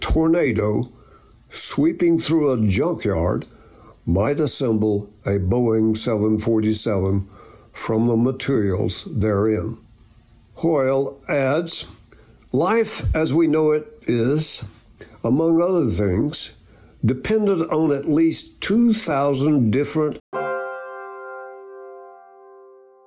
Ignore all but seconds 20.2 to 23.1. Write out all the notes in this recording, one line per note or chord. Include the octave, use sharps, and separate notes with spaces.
G4 C5 F5